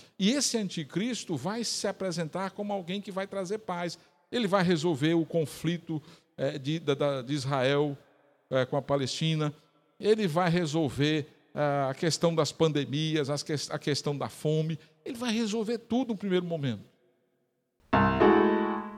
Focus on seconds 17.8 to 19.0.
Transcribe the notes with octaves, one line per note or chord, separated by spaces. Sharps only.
C2
G#3 A3 E4 F#4